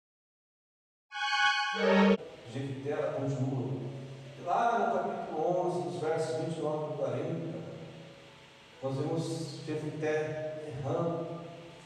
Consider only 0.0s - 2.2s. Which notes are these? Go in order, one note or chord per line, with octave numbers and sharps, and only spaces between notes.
G#5 C#6 F#6 G6
G3 A4 A#4 C#5 D#5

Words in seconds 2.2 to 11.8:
de Jefité continua. Lá no capítulo 11, nos versos 29 e 40, nós vemos Jefité errando.